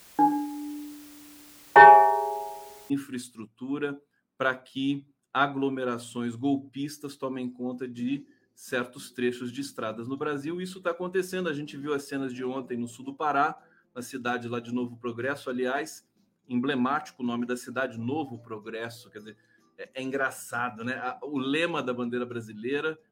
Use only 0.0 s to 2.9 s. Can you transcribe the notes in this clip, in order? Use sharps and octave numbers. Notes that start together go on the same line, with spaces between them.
D4
G4 G#4 C#5 E5 G#5 A#5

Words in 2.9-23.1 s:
infraestrutura, para que aglomerações golpistas tomem conta de certos trechos de estradas no Brasil. Isso está acontecendo. A gente viu as cenas de ontem no sul do Pará, na cidade lá de Novo Progresso, aliás, emblemático o nome da cidade, Novo Progresso. Quer dizer, é, é engraçado, né? O lema da bandeira brasileira,